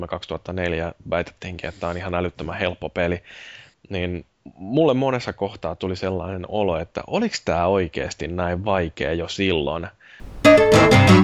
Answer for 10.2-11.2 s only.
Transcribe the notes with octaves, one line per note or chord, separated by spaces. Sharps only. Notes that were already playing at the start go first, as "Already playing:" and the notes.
D4 C#5 D#5
A4
D#2 E3 C4
G2 C3 C4
G2 F#3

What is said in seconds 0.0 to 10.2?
väitettiinkin, että tämä on ihan älyttömän helppo peli, niin mulle monessa kohtaa tuli sellainen olo, että oliko tämä oikeasti näin vaikea jo silloin.